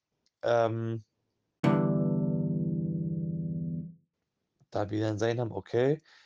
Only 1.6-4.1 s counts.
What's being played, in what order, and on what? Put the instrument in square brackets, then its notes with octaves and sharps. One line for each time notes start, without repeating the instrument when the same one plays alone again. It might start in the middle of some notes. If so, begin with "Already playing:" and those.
[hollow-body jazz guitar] E2 G2 D3 E3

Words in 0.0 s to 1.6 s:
Ähm,